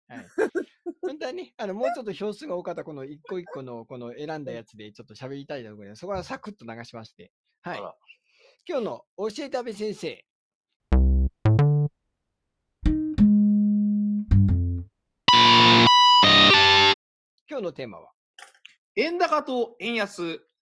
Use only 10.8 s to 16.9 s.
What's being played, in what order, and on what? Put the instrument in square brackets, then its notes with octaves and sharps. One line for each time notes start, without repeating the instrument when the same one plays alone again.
[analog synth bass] C2
A2
D3
[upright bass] D#4
G#3
G2
F2
[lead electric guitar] A#2 B5
B5
G2 D#5
G4 A5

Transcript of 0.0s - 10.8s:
はい。本当はね、あの、もうちょっと票数が多かったこの一個一個のこの選んだやつでちょっと喋りたいところで、そこはサクッと流しまして。はい。今日の教えて安倍先生。